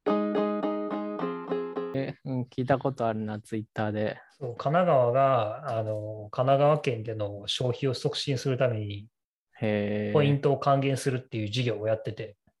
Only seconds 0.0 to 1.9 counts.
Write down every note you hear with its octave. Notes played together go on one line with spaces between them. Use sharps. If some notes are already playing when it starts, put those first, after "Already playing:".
G#3 D#4 G#4
G#3 D#4 G#4
G#3 D#4 G#4
G#3 D#4 G#4
F3 C4 G#4
F3 C4 G#4
F3 C4 G#4